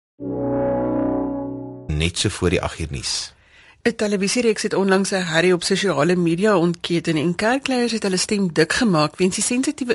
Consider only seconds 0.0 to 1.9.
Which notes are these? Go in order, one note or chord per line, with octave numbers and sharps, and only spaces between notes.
B1 B2 C#4